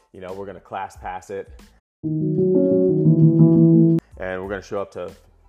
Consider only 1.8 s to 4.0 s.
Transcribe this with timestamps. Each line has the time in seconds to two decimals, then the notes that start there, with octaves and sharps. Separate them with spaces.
2.03 D#3
2.20 F#3
2.38 F#3
2.54 C#4
2.71 F#3
2.88 D#3
3.05 E3
3.22 E3
3.39 E3
3.55 E3
3.73 A3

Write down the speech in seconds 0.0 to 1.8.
You know, we're gonna ClassPass it,